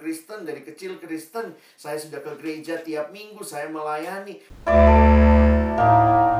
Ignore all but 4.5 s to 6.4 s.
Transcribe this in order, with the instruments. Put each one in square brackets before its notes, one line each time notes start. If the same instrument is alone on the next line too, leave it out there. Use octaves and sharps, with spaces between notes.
[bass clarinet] D2 [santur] E4 D5 D6
[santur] A4
[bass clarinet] A2 [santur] A#3 D#4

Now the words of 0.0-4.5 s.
Kristen, dari kecil Kristen. Saya sudah ke gereja tiap minggu, saya melayani.